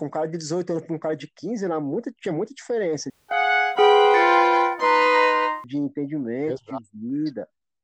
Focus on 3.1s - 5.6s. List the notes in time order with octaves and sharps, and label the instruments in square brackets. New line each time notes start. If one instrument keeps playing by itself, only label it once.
[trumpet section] G#4 F#5 [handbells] F5
[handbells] G#4 F#5 F6 [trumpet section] B4 C5 [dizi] G5 [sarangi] B5
[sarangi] F4 [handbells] A6 C#7
[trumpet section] D#4 A#5 [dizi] B4 [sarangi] C6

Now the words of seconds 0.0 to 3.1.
Um cara de 18 anos para um cara de 15 era muito, tinha muita diferença